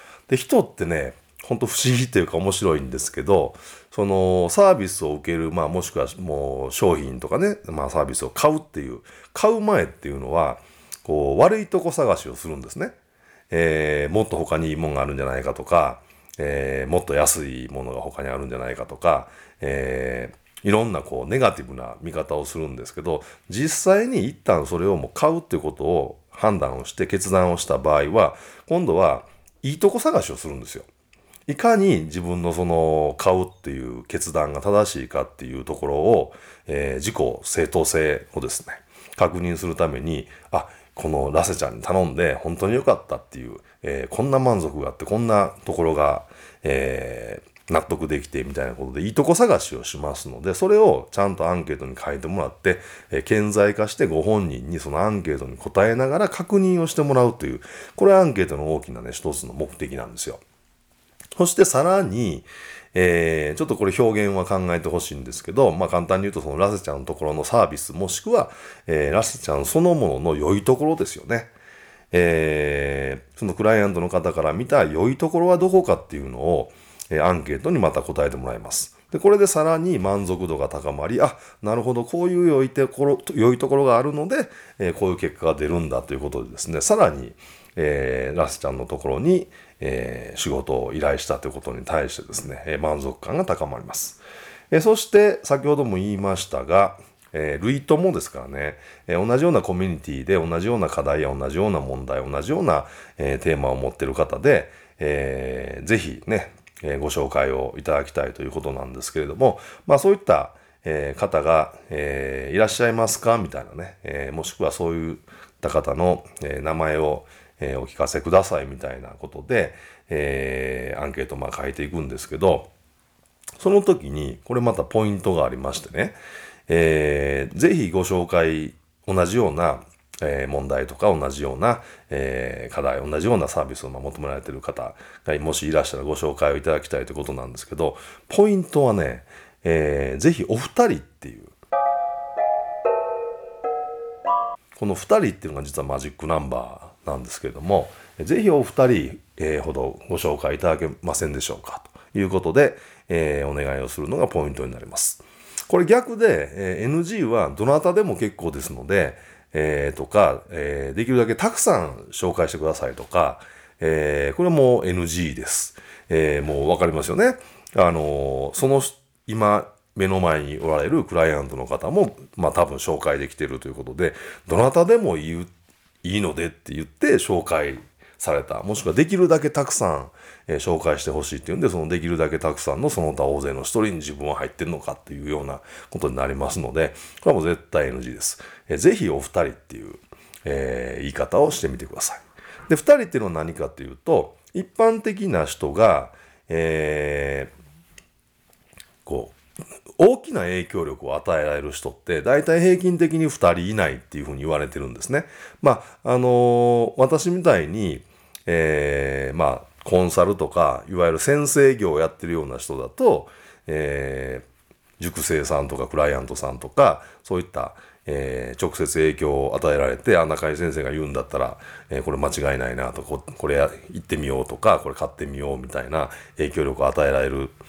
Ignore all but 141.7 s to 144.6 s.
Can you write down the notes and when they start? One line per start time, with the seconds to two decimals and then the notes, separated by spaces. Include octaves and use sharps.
141.72 C#5 F5 G#5 D6 D#6
141.86 F5
142.37 G#4 D#5 F5 F#5 G#5
142.85 G4 A#4 B4 C#5 E5 A5
143.64 A#4 D5 F#5
144.25 D5 F5 B5 C#6 D6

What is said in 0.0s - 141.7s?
で、人ってね、ほんと不思議というか面白いんですけど、そのサービスを受ける、まあもしくはもう商品とかね、まあサービスを買うっていう、買う前っていうのは、こう悪いとこ探しをするんですね。えー、もっと他にいいものがあるんじゃないかとか、えー、もっと安いものが他にあるんじゃないかとか、えー、いろんなこうネガティブな見方をするんですけど、実際に一旦それをもう買うっていうことを判断をして決断をした場合は、今度はいいとこ探しをするんですよ。いかに自分のその買うっていう決断が正しいかっていうところを、えー、自己正当性をですね、確認するために、あ、このラセちゃんに頼んで本当に良かったっていう、えー、こんな満足があって、こんなところが、えー、納得できてみたいなことでいいとこ探しをしますので、それをちゃんとアンケートに書いてもらって、え、顕在化してご本人にそのアンケートに答えながら確認をしてもらうという、これはアンケートの大きなね、一つの目的なんですよ。そしてさらに、えー、ちょっとこれ表現は考えてほしいんですけど、まあ簡単に言うとそのラセちゃんのところのサービス、もしくは、えー、ラセちゃんそのものの良いところですよね。えー、そのクライアントの方から見た良いところはどこかっていうのを、え、アンケートにまた答えてもらいます。で、これでさらに満足度が高まり、あ、なるほど、こういう良いところ、良いところがあるので、えー、こういう結果が出るんだということでですね、さらに、えー、ラスちゃんのところに、えー、仕事を依頼したということに対してですね、え、満足感が高まります。え、そして、先ほども言いましたが、えー、類友ですからね、えー、同じようなコミュニティで同じような課題や同じような問題、同じような、えー、テーマを持ってる方で、えー、ぜひね、え、ご紹介をいただきたいということなんですけれども、まあそういった、え、方が、え、いらっしゃいますかみたいなね、え、もしくはそういった方の、え、名前を、え、お聞かせくださいみたいなことで、え、アンケートまあ書いていくんですけど、その時に、これまたポイントがありましてね、えー、ぜひご紹介、同じような、え、問題とか同じような、え、課題、同じようなサービスを求められている方がもしいらっしゃらご紹介をいただきたいということなんですけど、ポイントはね、えー、ぜひお二人っていう、